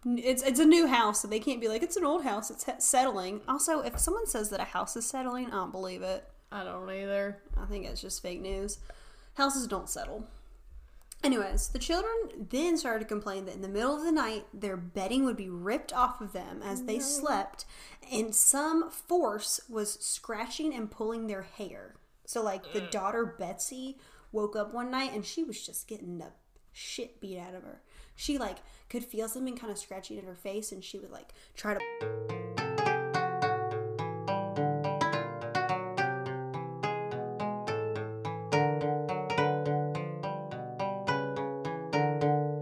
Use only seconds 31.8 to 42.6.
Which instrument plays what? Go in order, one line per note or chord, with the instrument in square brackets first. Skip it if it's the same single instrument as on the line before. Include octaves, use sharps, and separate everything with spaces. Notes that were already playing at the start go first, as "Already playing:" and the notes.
Already playing: [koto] A#4
A2
F3
C3 A4
G#4
C3 G4
F3 F#4
A2 F#4
A2
E3
G3
D3
G3
E4
A#2 F4
A#2
F#4
F#3
C3 G4
C3
E3
G#3 G#4
B2
G#3
A2 A4
A2
E3
D3 A#4
D3
F#3
A#4
D3 B4
D3
F3
G3
B2
G3
C#3 B4
C#3
E3
D3 A#4
D3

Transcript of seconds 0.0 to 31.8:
It's it's a new house, so they can't be like it's an old house. It's he- settling. Also, if someone says that a house is settling, I don't believe it. I don't either. I think it's just fake news. Houses don't settle. Anyways, the children then started to complain that in the middle of the night, their bedding would be ripped off of them as they slept, and some force was scratching and pulling their hair. So, like, the daughter Betsy woke up one night and she was just getting the shit beat out of her. She, like, could feel something kind of scratching at her face, and she would, like, try to